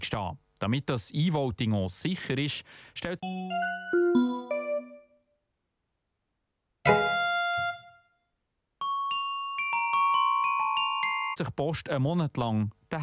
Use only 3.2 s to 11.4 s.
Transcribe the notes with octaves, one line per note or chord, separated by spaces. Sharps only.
F#3
F5
F#6
F4
B3
D5
G#3 B4 E5 F5
C#6
F7
D7
A#5
C#6
C6
D#7
A5
F7
C7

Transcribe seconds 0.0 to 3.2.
stehen soll. Damit das E-Voting auch sicher ist, stellt